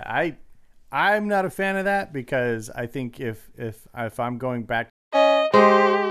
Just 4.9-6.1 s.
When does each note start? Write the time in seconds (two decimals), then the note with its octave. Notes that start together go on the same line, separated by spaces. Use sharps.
5.14 C#4 D#5
5.54 G#3 G4 C5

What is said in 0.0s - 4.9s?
I I'm not a fan of that because I think if if if I'm going back